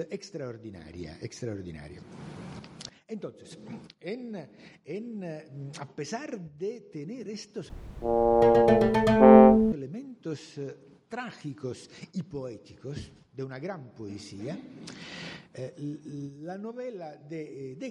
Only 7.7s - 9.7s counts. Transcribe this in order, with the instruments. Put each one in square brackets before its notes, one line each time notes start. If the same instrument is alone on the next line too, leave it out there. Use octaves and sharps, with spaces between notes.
[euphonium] A#2
[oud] A#3
A#3
A3
G3
A3
A3
[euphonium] C3